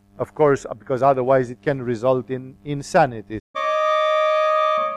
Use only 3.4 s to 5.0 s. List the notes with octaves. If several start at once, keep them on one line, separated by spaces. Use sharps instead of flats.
C#5 D#5 D6